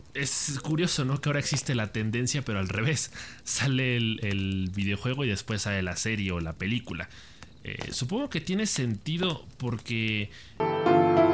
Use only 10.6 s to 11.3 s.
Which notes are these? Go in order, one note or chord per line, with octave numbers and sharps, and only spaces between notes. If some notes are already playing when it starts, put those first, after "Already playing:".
Already playing: G1 G2 E3 G4 A4
G1 G2 E3 F4
E4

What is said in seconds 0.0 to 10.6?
es curioso, ¿no? Que ahora existe la tendencia, pero al revés. Sale el, el videojuego y después sale la serie o la película. Eh, supongo que tiene sentido porque